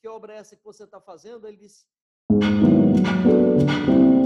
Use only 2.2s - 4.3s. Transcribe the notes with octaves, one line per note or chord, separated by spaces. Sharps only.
G#2
D#3 F#3 B3 E4
F#3
B3 D4 F#4 A4
D3
G3 C4 E4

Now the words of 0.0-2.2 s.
Que obra é essa que você está fazendo? Ele disse,